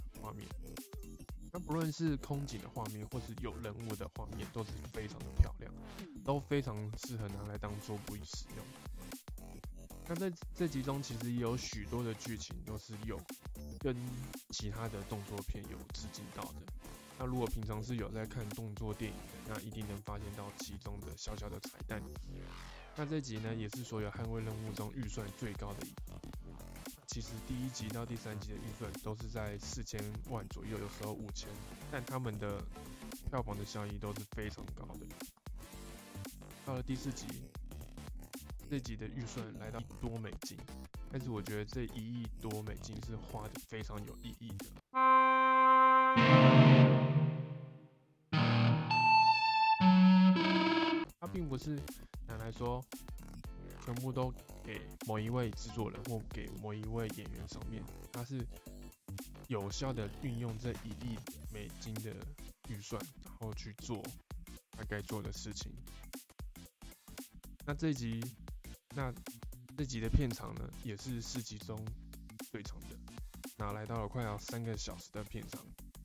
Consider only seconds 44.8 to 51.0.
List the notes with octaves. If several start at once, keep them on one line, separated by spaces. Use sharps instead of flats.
C4
C#2 C3 D#3 A#3
A#2 D#3
A5
F#3
D#4 E4